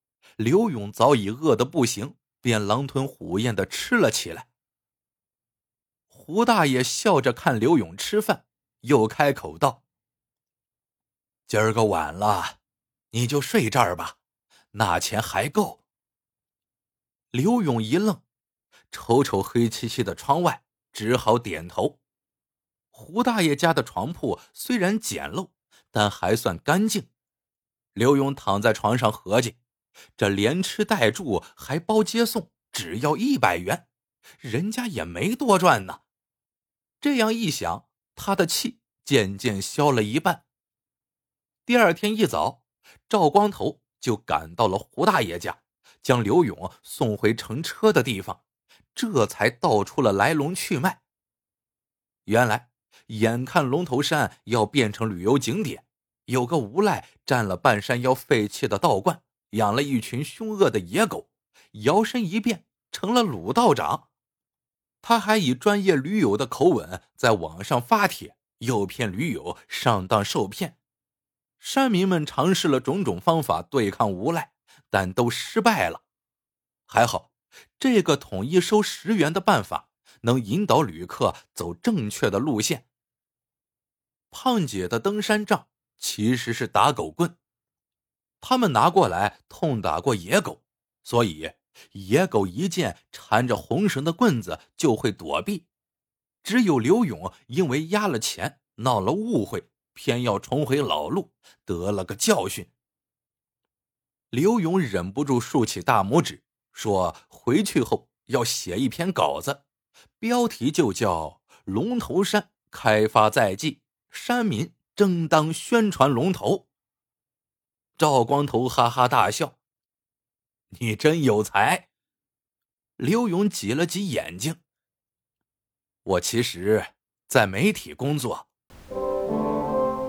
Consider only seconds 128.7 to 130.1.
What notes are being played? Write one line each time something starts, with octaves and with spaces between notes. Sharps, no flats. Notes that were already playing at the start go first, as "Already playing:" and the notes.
G2 G3 C4 C5
E2 D3 A3
C3 A3 C4 C5